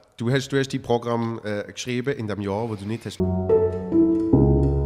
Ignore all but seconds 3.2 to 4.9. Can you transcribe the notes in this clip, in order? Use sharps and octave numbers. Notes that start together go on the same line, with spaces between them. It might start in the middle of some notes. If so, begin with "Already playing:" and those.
Already playing: F#2 F#3
A4
E4
C#2